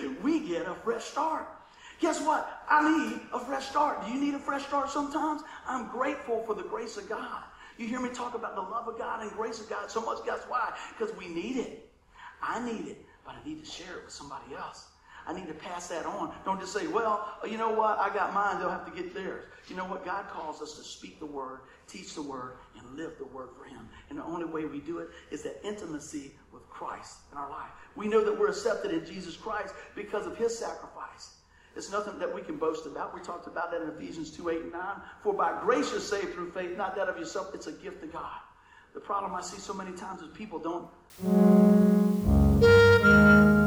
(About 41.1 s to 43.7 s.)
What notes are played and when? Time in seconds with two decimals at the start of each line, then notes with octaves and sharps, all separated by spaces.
41.22 F#3 G#3
42.23 F#1 C#2
42.61 G2 A#4
43.03 D#2 G#3 F6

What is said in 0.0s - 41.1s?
we get a fresh start. Guess what? I need a fresh start. Do you need a fresh start sometimes? I'm grateful for the grace of God. You hear me talk about the love of God and grace of God so much. Guess why? Because we need it. I need it, but I need to share it with somebody else. I need to pass that on. Don't just say, well, oh, you know what? I got mine. They'll have to get theirs. You know what? God calls us to speak the word, teach the word, and live the word for Him. And the only way we do it is that intimacy with Christ in our life. We know that we're accepted in Jesus Christ because of His sacrifice. It's nothing that we can boast about. We talked about that in Ephesians 2 8 and 9. For by grace you're saved through faith, not that of yourself. It's a gift of God. The problem I see so many times is people don't